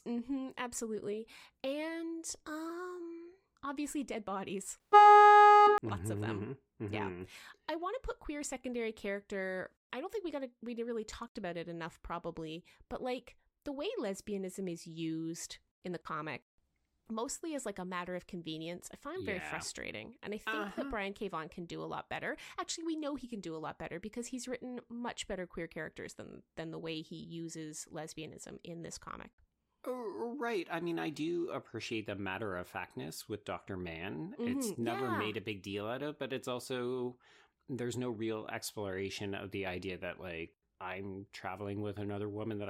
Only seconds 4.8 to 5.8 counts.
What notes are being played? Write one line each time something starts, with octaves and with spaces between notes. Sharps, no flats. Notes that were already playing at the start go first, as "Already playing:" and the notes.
G#4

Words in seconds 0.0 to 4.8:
Mm-hmm, absolutely. And um obviously dead bodies.